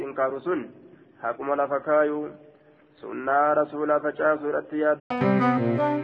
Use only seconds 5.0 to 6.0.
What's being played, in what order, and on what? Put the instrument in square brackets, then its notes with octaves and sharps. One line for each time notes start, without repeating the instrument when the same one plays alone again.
[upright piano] B3
[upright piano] C3 C4 [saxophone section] G3
[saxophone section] B3
A#2
D4